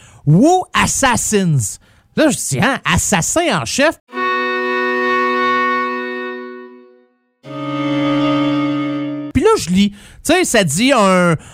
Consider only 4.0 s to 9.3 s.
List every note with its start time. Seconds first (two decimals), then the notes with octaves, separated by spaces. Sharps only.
4.11 B3 F#4
7.49 C#3 D4 D#4